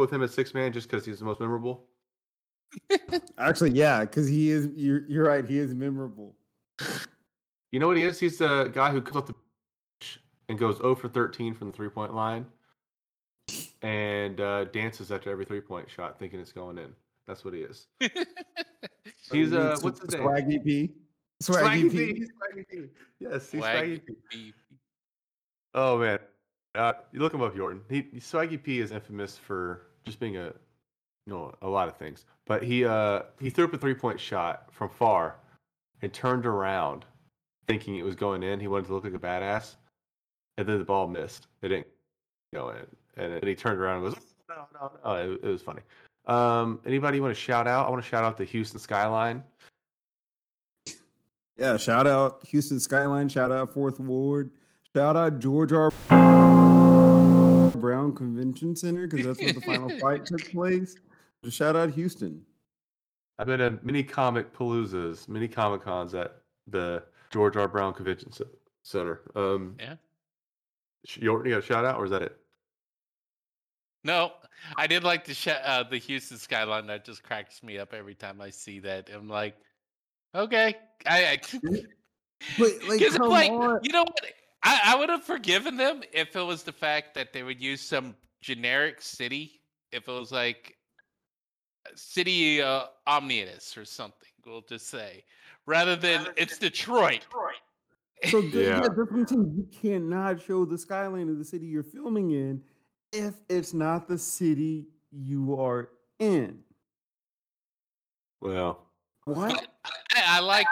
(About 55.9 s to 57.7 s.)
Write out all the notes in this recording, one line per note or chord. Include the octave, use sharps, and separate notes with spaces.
A#2 F3 C4 G#4 C5